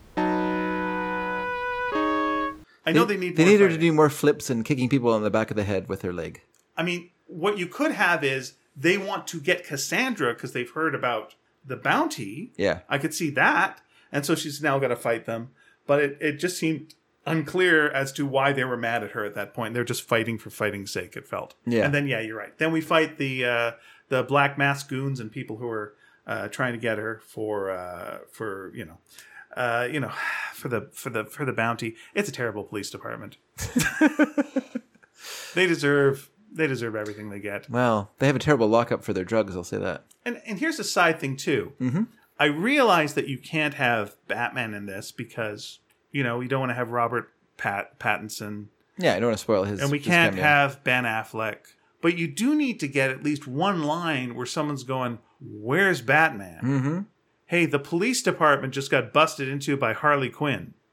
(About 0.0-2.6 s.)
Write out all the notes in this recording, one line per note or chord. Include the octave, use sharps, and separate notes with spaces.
F#3 D#4 B4 A5
D#4 G#4 C#5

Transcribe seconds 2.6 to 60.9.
I know they, need. They need her to do more flips and kicking people on the back of the head with her leg. I mean, what you could have is they want to get Cassandra because they've heard about the bounty. Yeah. I could see that. And so she's now got to fight them. But it, it just seemed unclear as to why they were mad at her at that point. They're just fighting for fighting's sake, it felt. Yeah. And then, yeah, you're right. Then we fight the, uh, the black mask goons and people who are uh, trying to get her for, uh, for you know, uh, you know, for the for the for the bounty. It's a terrible police department. they deserve they deserve everything they get. Well, they have a terrible lockup for their drugs. I'll say that. And and here's a side thing too. Mm-hmm. I realize that you can't have Batman in this because you know you don't want to have Robert Pat Pattinson, Yeah, I don't want to spoil his. and we can't have Ben Affleck. But you do need to get at least one line where someone's going, "Where's Batman?" Mm-hmm. Hey, the police department just got busted into by Harley Quinn.